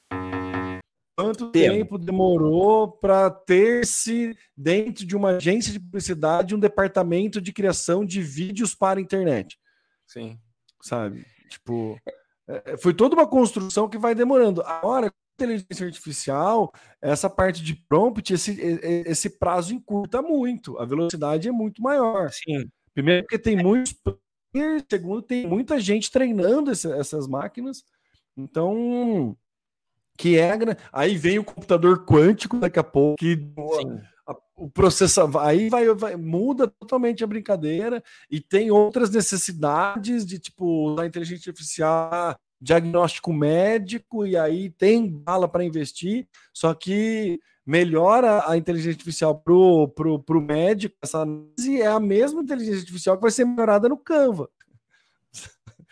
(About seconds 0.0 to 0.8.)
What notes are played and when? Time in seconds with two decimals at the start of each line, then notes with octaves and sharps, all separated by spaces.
0.11 F#2
0.32 F#2
0.54 F#2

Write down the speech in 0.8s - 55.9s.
Quanto tempo, tempo demorou para ter-se dentro de uma agência de publicidade um departamento de criação de vídeos para a internet? Sim. Sabe? Tipo, foi toda uma construção que vai demorando. Agora, inteligência artificial, essa parte de prompt, esse, esse prazo encurta muito, a velocidade é muito maior. Sim. Primeiro, porque tem muitos segundo, tem muita gente treinando esse, essas máquinas, então que é aí vem o computador quântico daqui a pouco que a, o processamento aí vai, vai, muda totalmente a brincadeira e tem outras necessidades de tipo da inteligência artificial diagnóstico médico e aí tem bala para investir, só que melhora a inteligência artificial pro, pro, pro médico, essa análise é a mesma inteligência artificial que vai ser melhorada no Canva.